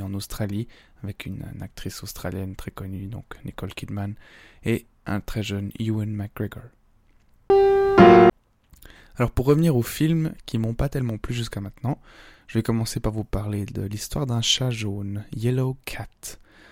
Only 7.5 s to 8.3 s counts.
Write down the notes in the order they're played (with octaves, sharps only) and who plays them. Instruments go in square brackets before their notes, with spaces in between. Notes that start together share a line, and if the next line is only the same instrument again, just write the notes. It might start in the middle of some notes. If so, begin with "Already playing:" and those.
Already playing: [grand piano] G4
[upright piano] A2 F#3 A#3 [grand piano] F4